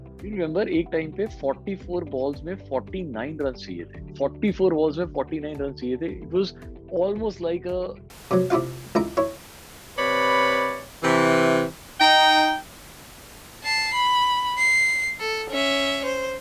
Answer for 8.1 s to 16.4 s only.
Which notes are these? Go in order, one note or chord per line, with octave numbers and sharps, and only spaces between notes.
C3 F#3
C3 E4 F4 F5
C#2 E4 A#5
E4 C#5
C3 B4 C#5 D5 B5
C3 E3
D#4 G5
A5 C7
B5
C7
A4
C#4 E5
C5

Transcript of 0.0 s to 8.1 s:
Do you एक टाइम पे 44 बॉल्स में 49 रन चाहिए थे। 44 बॉल्स में 49 रन चाहिए थे। It was almost like a